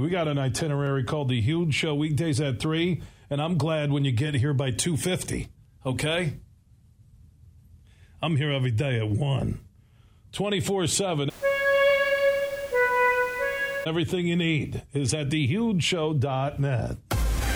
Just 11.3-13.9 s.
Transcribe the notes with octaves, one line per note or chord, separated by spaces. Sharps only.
C#5
B4
C#5